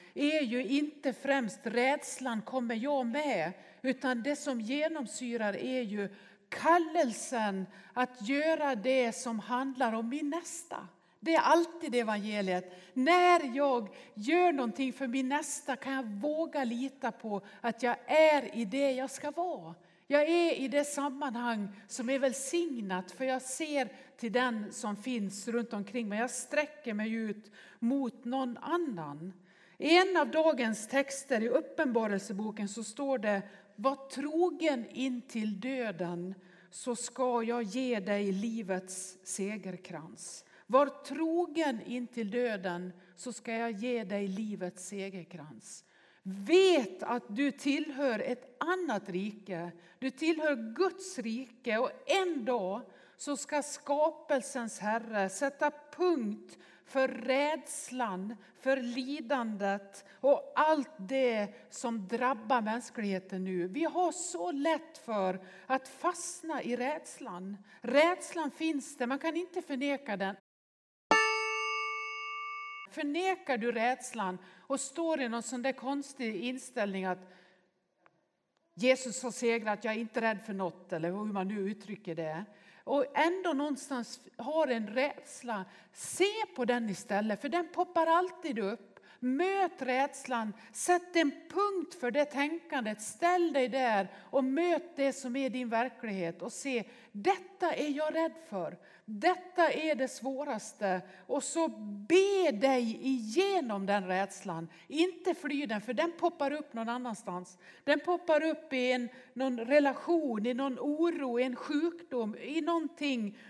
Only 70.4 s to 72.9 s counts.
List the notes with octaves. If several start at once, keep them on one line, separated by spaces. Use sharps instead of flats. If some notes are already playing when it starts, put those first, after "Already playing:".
A4 D6 C#7 F7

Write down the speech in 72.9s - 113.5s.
Förnekar du rädslan och står i någon sån där konstig inställning att Jesus har segrat, jag är inte rädd för något, eller hur man nu uttrycker det. Och ändå någonstans har en rädsla. Se på den istället, för den poppar alltid upp. Möt rädslan, sätt en punkt för det tänkandet, ställ dig där och möt det som är din verklighet och se, detta är jag rädd för, detta är det svåraste. Och så be dig igenom den rädslan, inte fly den för den poppar upp någon annanstans. Den poppar upp i en, någon relation, i någon oro, i en sjukdom, i någonting